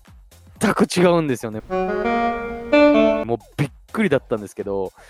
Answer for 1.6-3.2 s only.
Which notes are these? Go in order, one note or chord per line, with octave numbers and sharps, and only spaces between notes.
F#3
G#3
A#3
D4
A3